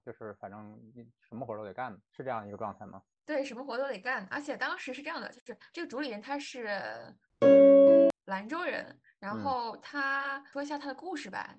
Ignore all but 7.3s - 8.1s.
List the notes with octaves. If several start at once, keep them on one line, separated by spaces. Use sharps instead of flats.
G3 C#4 C#5
E4